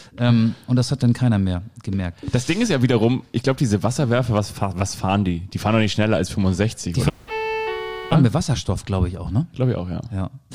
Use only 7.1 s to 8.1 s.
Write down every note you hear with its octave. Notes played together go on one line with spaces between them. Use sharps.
A4
F#4